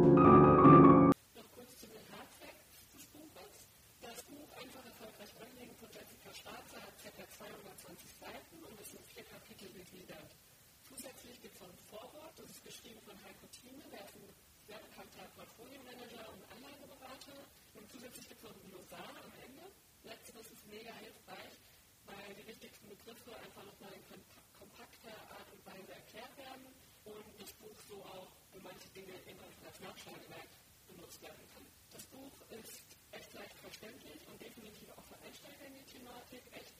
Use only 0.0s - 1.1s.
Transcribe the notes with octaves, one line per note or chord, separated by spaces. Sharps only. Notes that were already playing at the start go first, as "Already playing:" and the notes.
Already playing: D2 C#3 F3
D#6
D2 D6
D#6
C#6
C#3 F3 D6
C#6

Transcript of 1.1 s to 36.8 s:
noch kurz zu den Hardfacts des Buches. Das Buch Einfach erfolgreich anlegen von Jessica Schwarzer hat ca. 220 Seiten und ist in vier Kapitel gegliedert. Zusätzlich gibt es noch ein Vorwort, das ist geschrieben von Heiko Thieme, der ist ein sehr bekannter Portfolio-Manager und Anlageberater. Und zusätzlich gibt es noch ein Glossar am Ende. Letzteres ist mega hilfreich, weil die wichtigsten Begriffe einfach nochmal in kompakter Art und Weise erklärt werden und das Buch so auch für manche Dinge immer als Nachschlagewerk benutzt werden kann. Das Buch ist echt leicht verständlich und definitiv auch für Einsteiger in die Thematik echt